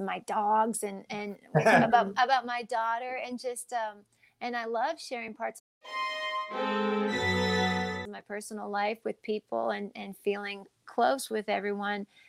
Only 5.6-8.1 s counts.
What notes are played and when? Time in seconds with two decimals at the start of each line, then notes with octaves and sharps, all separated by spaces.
5.85 D#5 C6
6.50 G#3 C4 A4
7.09 F#2 F#3 B3 A4 A6 B6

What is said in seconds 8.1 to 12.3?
of my personal life with people and and feeling close with everyone